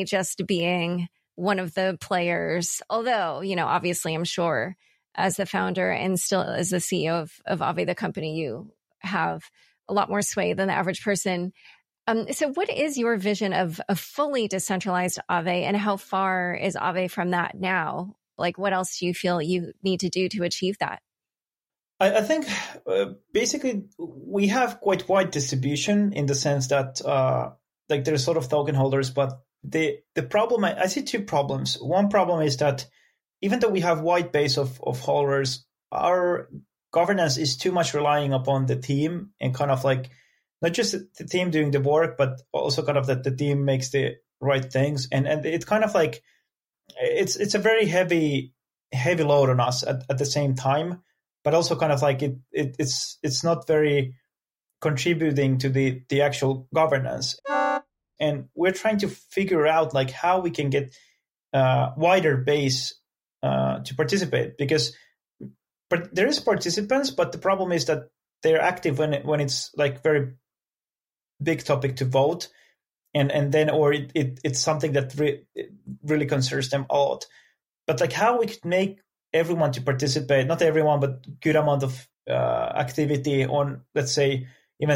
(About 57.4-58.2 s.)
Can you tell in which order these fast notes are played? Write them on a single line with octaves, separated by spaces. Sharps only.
C#5 D4 C4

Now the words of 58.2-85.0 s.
And we're trying to figure out like how we can get uh, wider base uh, to participate because but there is participants, but the problem is that they're active when it, when it's like very big topic to vote, and and then or it, it it's something that re- really concerns them a lot. But like how we could make everyone to participate, not everyone, but good amount of uh, activity on let's say even